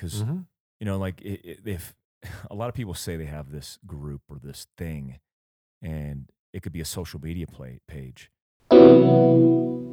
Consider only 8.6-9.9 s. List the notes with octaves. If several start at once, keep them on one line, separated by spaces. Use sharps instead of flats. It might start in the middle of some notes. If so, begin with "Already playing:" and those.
C3 E3 F#3 B3 E4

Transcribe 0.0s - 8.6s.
Because, Mhm. you know, like if a lot of people say they have this group or this thing, and it could be a social media play, page,